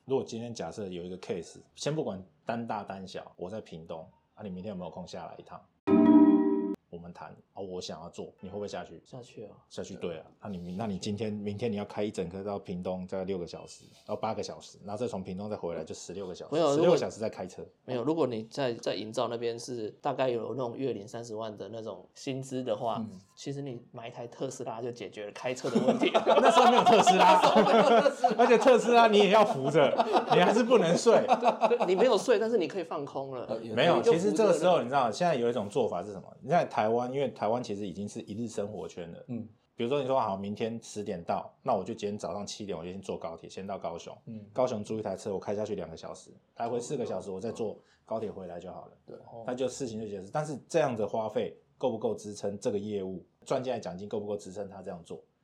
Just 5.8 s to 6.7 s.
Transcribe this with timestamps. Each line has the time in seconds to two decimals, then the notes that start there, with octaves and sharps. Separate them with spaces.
5.87 G3 A#3 D4 D#4 G4
6.06 D4